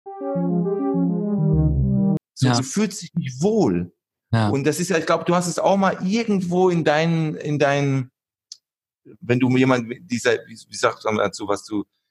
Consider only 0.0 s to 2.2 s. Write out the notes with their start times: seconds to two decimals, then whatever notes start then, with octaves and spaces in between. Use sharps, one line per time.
0.06 G4
0.21 C#4
0.35 F3
0.50 G#3
0.65 G4
0.79 C#4
0.94 F3
1.08 G#3
1.23 G3
1.38 D#3
1.52 C#2
1.67 C3
1.82 G3
1.96 D#3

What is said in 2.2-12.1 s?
So, ja. Du fühlst dich nicht wohl. Ja. Und das ist ja, ich glaube, du hast es auch mal irgendwo in deinen, in deinen, wenn du jemand, dieser, wie, wie sagt man dazu, was du